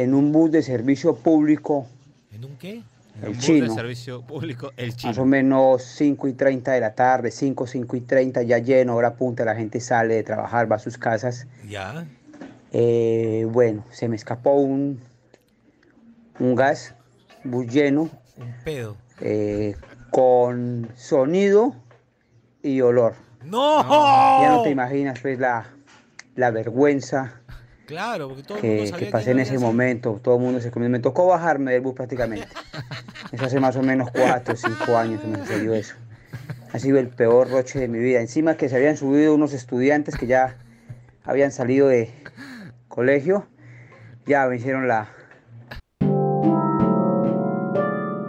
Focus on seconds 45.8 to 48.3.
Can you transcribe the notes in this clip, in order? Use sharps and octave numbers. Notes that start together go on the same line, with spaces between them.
D3 F3 G3 C4
G#3 D#4 E4
F3 F#3 A3 B3
B3 F4
G#4 D5